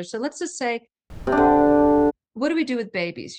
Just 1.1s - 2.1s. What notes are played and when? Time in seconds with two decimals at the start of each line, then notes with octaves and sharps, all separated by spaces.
1.27 C3
1.32 D4
1.37 D3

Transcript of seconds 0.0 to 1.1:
So let's just say,